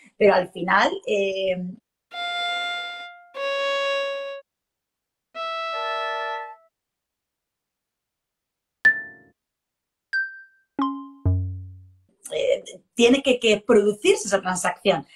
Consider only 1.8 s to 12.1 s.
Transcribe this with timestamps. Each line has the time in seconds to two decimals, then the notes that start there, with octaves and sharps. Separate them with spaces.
2.14 F5
3.37 C#5
5.36 E5
5.73 A#4 D5 A5
8.85 A6
10.13 G6
10.79 C#4 C6
11.25 F#2